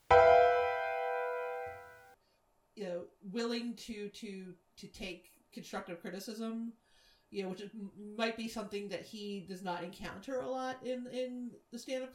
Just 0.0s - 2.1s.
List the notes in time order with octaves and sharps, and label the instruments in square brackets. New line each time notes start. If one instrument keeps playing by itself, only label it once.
[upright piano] B4 E5 F5 G5